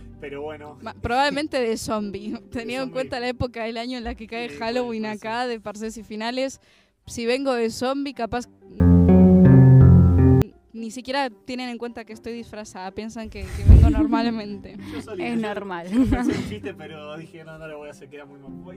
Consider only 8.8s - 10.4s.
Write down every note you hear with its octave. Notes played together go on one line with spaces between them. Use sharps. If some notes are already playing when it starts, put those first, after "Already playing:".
Already playing: F2
F#3
C3
F2
C3